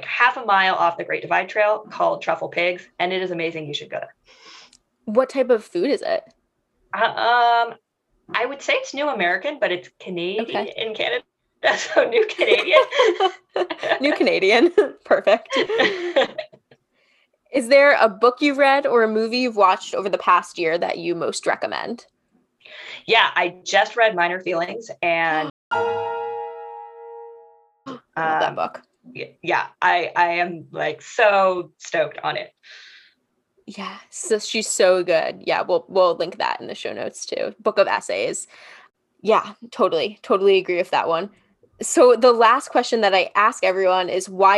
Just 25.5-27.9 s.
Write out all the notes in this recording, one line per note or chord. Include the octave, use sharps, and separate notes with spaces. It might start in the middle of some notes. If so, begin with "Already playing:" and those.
A#4 E5 G#5 A#5 F6